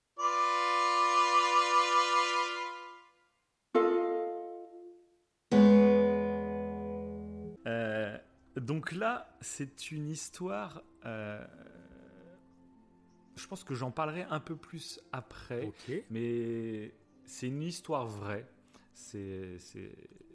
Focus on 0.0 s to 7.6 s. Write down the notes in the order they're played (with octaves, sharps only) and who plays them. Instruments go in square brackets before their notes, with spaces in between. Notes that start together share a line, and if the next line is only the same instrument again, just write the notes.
[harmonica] F4 B4 D5
[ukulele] F4 A4 D#5 F5
[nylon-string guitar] E2 G#3 C#5 [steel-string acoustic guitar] B3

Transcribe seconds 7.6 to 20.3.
Euh, donc là, c'est une histoire. euh, je pense que j'en parlerai un peu plus après, mais c'est une histoire vraie. C'est, c'est-